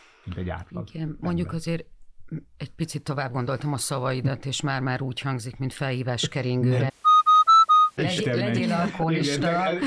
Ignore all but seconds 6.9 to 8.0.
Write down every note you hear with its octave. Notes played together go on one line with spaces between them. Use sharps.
D#6
D#6
E6
D#6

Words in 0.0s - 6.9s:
mint egy átlag. Igen, ember. mondjuk azért egy picit tovább gondoltam a szavaidat, és már-már úgy hangzik, mint felhívás keringőre.